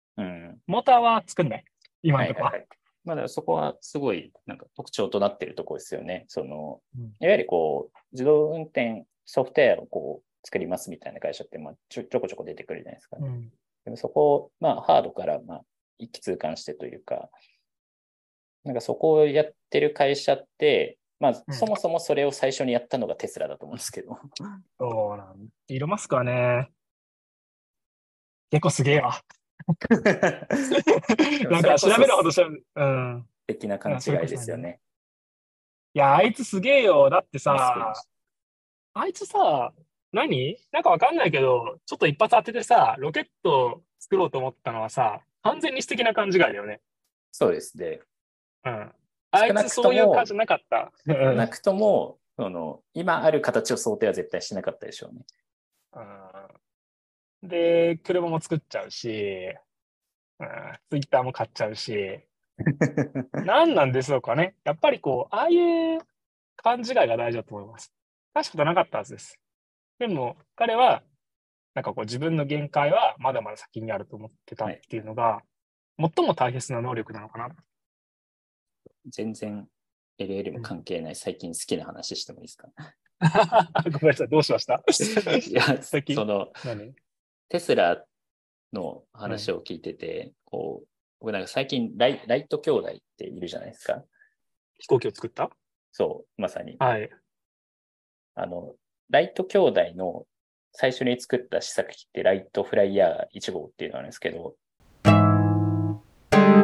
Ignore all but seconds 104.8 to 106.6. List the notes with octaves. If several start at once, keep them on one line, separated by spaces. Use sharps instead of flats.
G#2 E3 E5
D3 G3 G#3